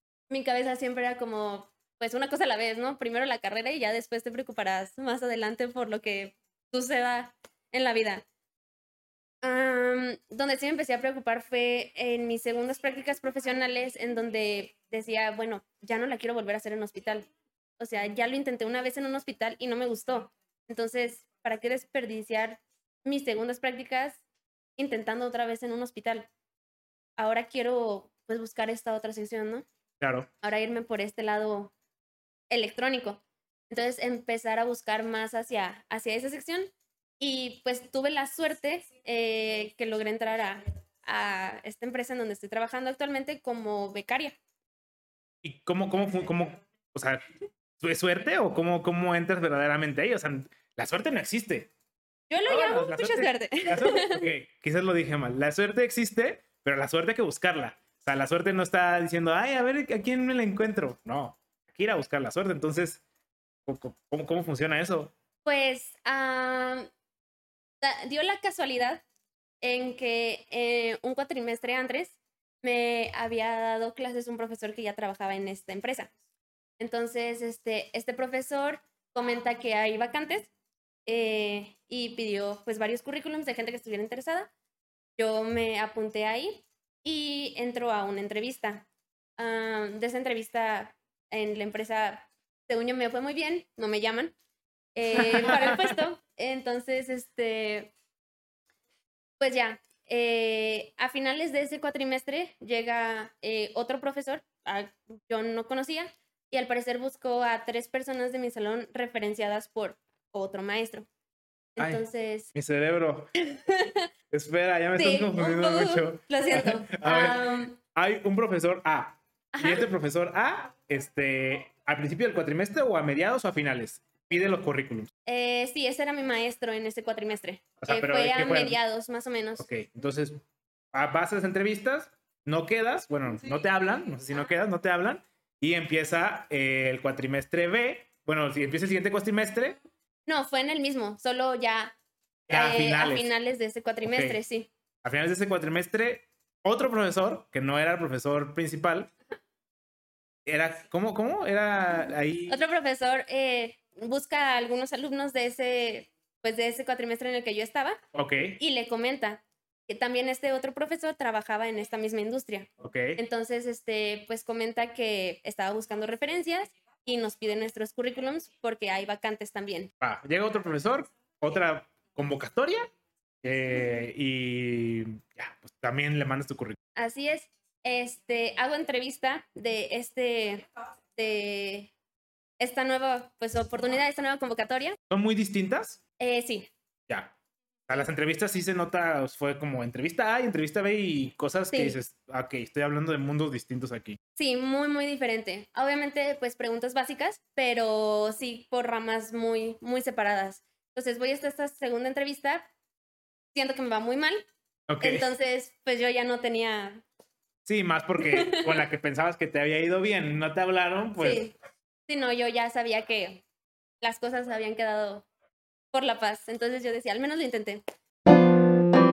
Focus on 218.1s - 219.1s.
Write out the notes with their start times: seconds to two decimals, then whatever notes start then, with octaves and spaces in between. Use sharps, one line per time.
218.26 F3 B3 D4 F4
218.93 E3 G3 C4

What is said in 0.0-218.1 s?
mi cabeza siempre era como, pues una cosa a la vez, ¿no? Primero la carrera y ya después te preocuparás más adelante por lo que suceda en la vida. Donde sí me empecé a preocupar fue en mis segundas prácticas profesionales, en donde decía, bueno, ya no la quiero volver a hacer en un hospital. O sea, ya lo intenté una vez en un hospital y no me gustó. Entonces, ¿para qué desperdiciar mis segundas prácticas intentando otra vez en un hospital? Ahora quiero, pues, buscar esta otra sección, ¿no? Claro. Ahora irme por este lado electrónico. Entonces, empezar a buscar más hacia, hacia esa sección. Y pues tuve la suerte eh, que logré entrar a, a esta empresa en donde estoy trabajando actualmente como becaria. ¿Y cómo, cómo, cómo, o sea, ¿es suerte o cómo, cómo entras verdaderamente ahí? O sea, la suerte no existe. Yo lo llamo mucha suerte. quizás lo dije mal. La suerte existe, pero la suerte hay que buscarla. O sea, la suerte no está diciendo, ay, a ver a quién me la encuentro. No, hay que ir a buscar la suerte. Entonces, ¿cómo, cómo funciona eso? Pues dio la casualidad en que eh, un cuatrimestre antes me había dado clases un profesor que ya trabajaba en esta empresa. Entonces, este, este profesor comenta que hay vacantes eh, y pidió pues varios currículums de gente que estuviera interesada. Yo me apunté ahí y entro a una entrevista. Ah, de esa entrevista en la empresa, según yo me fue muy bien, no me llaman eh, para el puesto. Entonces, este, pues ya, eh, a finales de ese cuatrimestre llega otro profesor, ah, yo no conocía, y al parecer buscó a tres personas de mi salón referenciadas por otro maestro. Entonces. mi cerebro. Espera, ya me estás confundiendo mucho. Lo siento. hay un profesor A. Y este profesor A, este, al principio del cuatrimestre o a mediados o a finales, pide los currículums. Eh, sí, ese era mi maestro en ese cuatrimestre. O sea, pero fue a mediados, más o menos. Ok, entonces vas a las entrevistas, no quedas, bueno, no te hablan, no sé si no quedas, no te hablan, y empieza el cuatrimestre B. Bueno, si empieza el siguiente cuatrimestre, no, fue en el mismo, solo ya, a, eh, finales. de ese cuatrimestre, sí. A finales de ese cuatrimestre, otro profesor, que no era el profesor principal, era, ¿cómo, cómo? Era ahí... Otro profesor eh, busca a algunos alumnos de ese, pues de ese cuatrimestre en el que yo estaba. Ok. Y le comenta que también este otro profesor trabajaba en esta misma industria. Ok. Entonces, este, pues comenta que estaba buscando referencias y nos piden nuestros currículums porque hay vacantes también. Ah, llega otro profesor, otra convocatoria eh, y ya, pues también le mandas tu currículum. Así es. Este, hago entrevista de este, de esta nueva, pues, oportunidad, esta nueva convocatoria. ¿Son muy distintas? Eh, sí. Ya a las entrevistas sí se nota, fue como entrevista A y entrevista B y cosas que dices, ok, estoy hablando de mundos distintos aquí. Sí, muy, muy diferente. Obviamente, pues preguntas básicas, pero sí por ramas muy, muy separadas. Entonces voy hasta esta segunda entrevista, siento que me va muy mal. Okay. Entonces, pues yo ya no tenía... Sí, más porque con la que pensabas que te había ido bien, no te hablaron, pues... Sí. Sí, no, yo ya sabía que las cosas habían quedado por la paz. Entonces yo decía, al menos lo intenté.